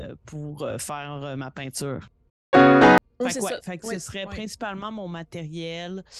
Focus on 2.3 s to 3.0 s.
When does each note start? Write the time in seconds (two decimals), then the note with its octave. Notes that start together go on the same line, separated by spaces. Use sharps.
2.53 C#3 B3 F#4 C#5
2.81 F#3 B3 D#4 G#4 B4